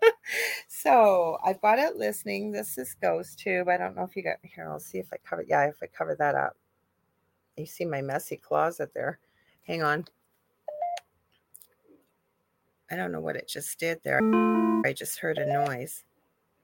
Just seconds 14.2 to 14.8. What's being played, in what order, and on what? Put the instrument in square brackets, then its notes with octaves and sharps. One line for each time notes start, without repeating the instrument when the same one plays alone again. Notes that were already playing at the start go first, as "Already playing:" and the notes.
Already playing: [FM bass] A3 [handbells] A4
[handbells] F4
E4